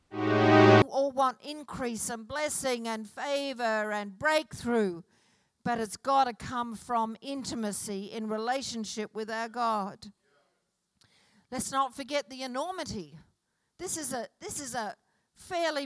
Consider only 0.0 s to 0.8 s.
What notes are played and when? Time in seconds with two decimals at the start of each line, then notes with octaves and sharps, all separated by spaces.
0.10 A2 G#3 D#4 F#4 G4